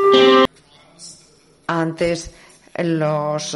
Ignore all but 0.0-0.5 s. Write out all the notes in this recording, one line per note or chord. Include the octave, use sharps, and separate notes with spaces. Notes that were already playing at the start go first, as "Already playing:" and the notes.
Already playing: G4
C4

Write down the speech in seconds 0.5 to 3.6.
Antes los